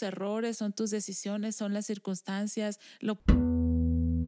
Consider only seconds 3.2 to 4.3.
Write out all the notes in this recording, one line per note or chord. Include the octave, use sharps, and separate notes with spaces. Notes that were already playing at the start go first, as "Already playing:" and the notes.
E2